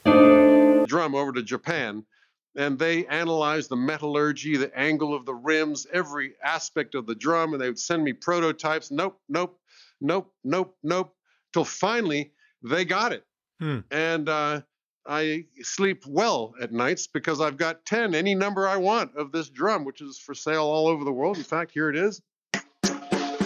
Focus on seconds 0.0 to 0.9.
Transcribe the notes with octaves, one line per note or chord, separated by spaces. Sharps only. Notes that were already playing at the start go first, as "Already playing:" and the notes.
A3 D4 D#4 C5 D5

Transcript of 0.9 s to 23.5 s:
drum over to Japan, and they analyzed the metallurgy, the angle of the rims, every aspect of the drum, and they would send me prototypes. Nope, nope, nope, nope, nope. till finally they got it. Hmm. And uh, I sleep well at nights because I've got 10, any number I want of this drum, which is for sale all over the world. In fact, here it is.